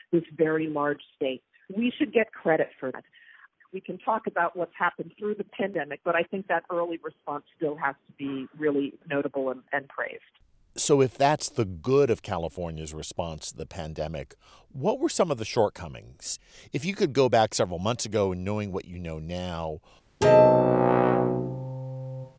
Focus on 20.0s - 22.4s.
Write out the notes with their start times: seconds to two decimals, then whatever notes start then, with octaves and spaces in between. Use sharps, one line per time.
20.22 B1 C3 G#4 A#4 D#5 A5